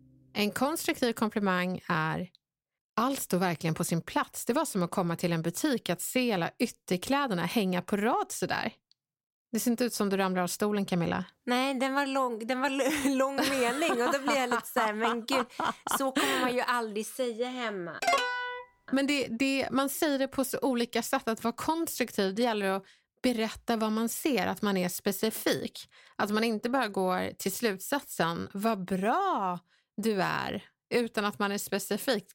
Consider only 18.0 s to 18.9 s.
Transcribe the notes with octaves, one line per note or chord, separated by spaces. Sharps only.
G5
F5
C#5
B4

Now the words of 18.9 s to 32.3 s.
Men det, det, man säger det på så olika sätt. Att vara konstruktiv, det gäller att berätta vad man ser, att man är specifik. Att man inte bara går till slutsatsen, vad bra du är utan att man är specifik.